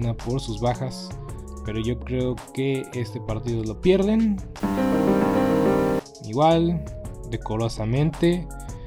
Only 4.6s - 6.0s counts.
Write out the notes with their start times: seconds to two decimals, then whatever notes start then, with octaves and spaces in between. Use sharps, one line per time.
4.63 G2
4.77 C4
4.92 D#3
5.07 G3
5.21 G2
5.35 C4
5.50 D#3
5.65 G3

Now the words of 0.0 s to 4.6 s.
nada por sus bajas. Pero yo creo que este partido lo pierden